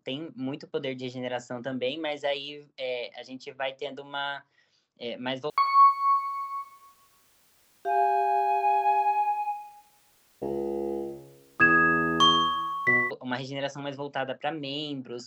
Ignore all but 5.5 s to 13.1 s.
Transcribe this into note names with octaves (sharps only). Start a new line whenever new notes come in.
C#6
G4 F5 G#5
C#2
E2 D#6 G#6 E7
C#6
B2 B6